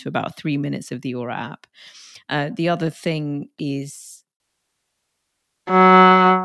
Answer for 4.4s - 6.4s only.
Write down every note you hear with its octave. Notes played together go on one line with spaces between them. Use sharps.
F#3